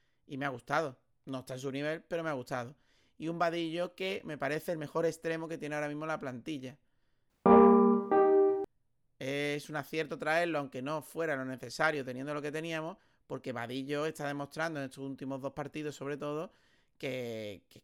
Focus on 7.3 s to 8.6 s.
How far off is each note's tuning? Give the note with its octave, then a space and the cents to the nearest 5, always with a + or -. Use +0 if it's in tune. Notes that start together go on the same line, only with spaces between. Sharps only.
G3 +30 A#3 +0 D6 +10
D#4 -5 G4 +0